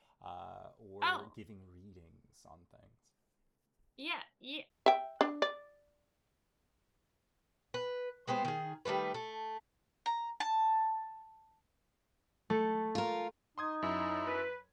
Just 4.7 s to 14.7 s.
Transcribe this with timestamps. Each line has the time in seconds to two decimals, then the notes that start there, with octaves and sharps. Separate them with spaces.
4.86 E5 G5
5.21 D4
5.42 D5
7.74 B4
8.28 G#3 B3 G4 C5
8.45 D#3 G#4
8.85 D#3 G3 A3 B4
9.14 A3
10.06 A#5
10.40 A5
12.50 A3 A4
12.95 F4 A#4
13.58 D#4 C6 D#6 G#6
13.83 F#2 E4
14.26 B4